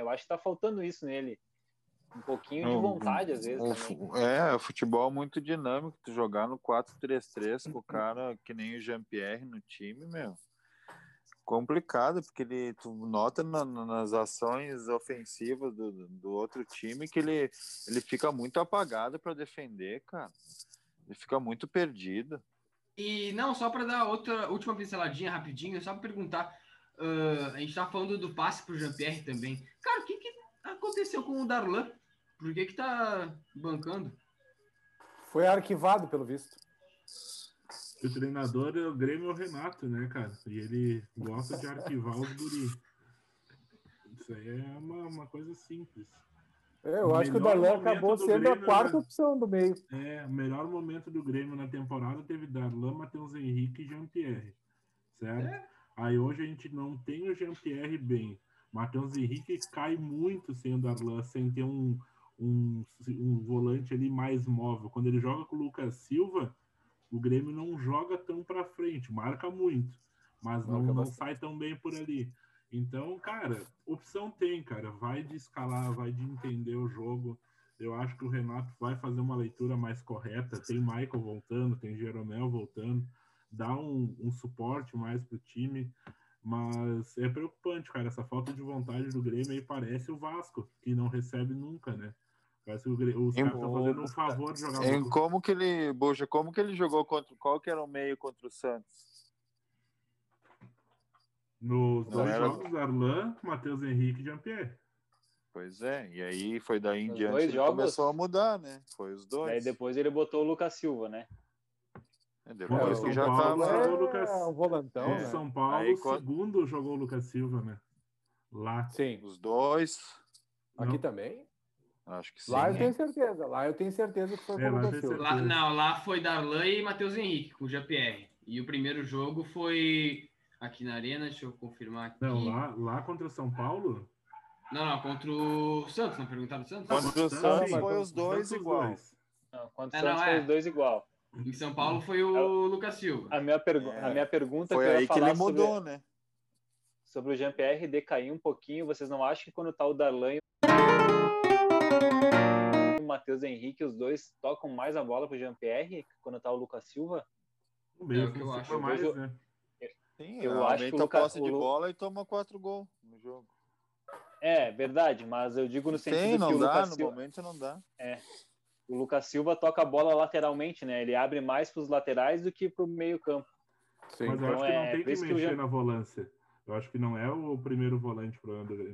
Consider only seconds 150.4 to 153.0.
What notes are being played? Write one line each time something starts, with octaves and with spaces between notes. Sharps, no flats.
D4
D3 F3 G#3 D#4
A4
A#4
A4
G#4
F#4
G4
E4
D#4
C#4
C#4
C4
C#4
A#2 F#3 A#3 D4
D#4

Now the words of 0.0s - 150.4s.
Eu acho que está faltando isso nele. Um pouquinho de vontade, às vezes, O É, o futebol muito dinâmico. Tu jogar no 4-3-3 com o cara que nem o Jean-Pierre no time, meu. Complicado, porque ele, tu nota na- na- nas ações ofensivas do, do outro time que ele, ele fica muito apagado para defender, cara. Ele fica muito perdido. E não, só para dar outra última pinceladinha rapidinho, só para perguntar. ah, a gente tá falando do passe pro Jean-Pierre também. Cara, o que, que aconteceu com o Darlan? Por que, que tá bancando? Foi arquivado, pelo visto. O treinador é o Grêmio é o Renato, né, cara? E ele gosta de arquivar os guri. Isso aí é uma, uma coisa simples. É, eu O acho que o Darlan acabou do sendo a Grêmio, quarta né? opção do meio. É, o melhor momento do Grêmio na temporada teve Darlan, Matheus Henrique e Jean-Pierre. Certo? Aí hoje a gente não tem o Jean-Pierre bem. Matheus Henrique cai muito sem o Darlan, sem ter um, um, um volante ali mais móvel. Quando ele joga com o Lucas Silva, o Grêmio não joga tão para frente, marca muito, mas não, Marca não bastante. sai tão bem por ali. Então, cara, opção tem, cara. Vai de escalar, vai de entender o jogo. Eu acho que o Renato vai fazer uma leitura mais correta. Tem Michael voltando, tem Jeromel voltando, dá um, um suporte mais pro time. Mas é preocupante, cara. Essa falta de vontade do Grêmio aí parece o Vasco, que não recebe nunca, né? Parece que os Em- caras estão fazendo um favor de jogar Em como que ele, Boja, como que ele jogou contra qual que era o meio contra o Santos? Nos dois era- jogos, Arlan, Matheus Henrique e Jean-Pierre. Pois é, e aí foi daí em Os diante jogos- começou a mudar, né? Foi os dois. Daí depois ele botou o Lucas Silva, né? É, depois o que São já Paulo, tava. é o Lucas- É, um volantão, Contra né? o São Paulo, Aí, o quando- segundo jogou o Lucas Silva, né? Lá. Sim. Os dois. Aqui Não. também? Acho que sim. Lá eu tenho certeza. Lá eu tenho certeza que foi É, o lá Lucas tem Silva. certeza. Lá, não, lá foi Darlan e Matheus Henrique com o Jean-Pierre. E o primeiro jogo foi aqui na Arena, deixa eu confirmar aqui. Não, lá, lá contra o São Paulo. Não, não, contra o Santos, não perguntaram do Santos? Contra o Santos, sim, foi contra os dois Santos, igual. dois. Não, quando o É, Santos não, foi é. os dois igual. Em São Paulo foi o Lucas Silva. A minha, pergu É. a minha pergunta Foi que eu ia aí que ele mudou, sobre, né? Sobre o Jean-Pierre decair um pouquinho, vocês não acham que quando tá o Darlan e